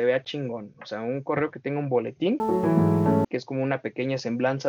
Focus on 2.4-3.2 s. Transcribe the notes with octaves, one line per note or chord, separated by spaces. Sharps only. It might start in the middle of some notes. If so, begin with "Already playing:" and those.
Already playing: A3 A4
F#3
E3 E4
G#2
A3 C#4